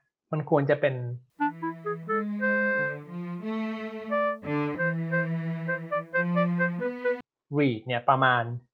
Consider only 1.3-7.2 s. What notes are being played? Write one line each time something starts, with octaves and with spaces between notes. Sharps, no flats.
E3 D4
E4
G#4
G#3 A4
C5
D3
F3
A3
D5
D3
E3 C5
C5
C5
D5
F3 C5
D5
C5
B3 B4
B4